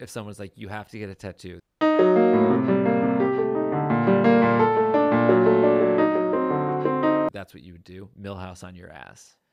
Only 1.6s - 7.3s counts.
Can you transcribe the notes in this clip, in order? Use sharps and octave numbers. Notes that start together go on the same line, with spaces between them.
D#4
F#3
A#3
A2
C3
G3
A#3
C3
G4
A3
D#4
D3
A#2
G3
A#3
A#2
A4
A3
D4
A#2
F#3
A3
D4
F#3
D#4
F#3
C4
D3
F#4
C4
D#4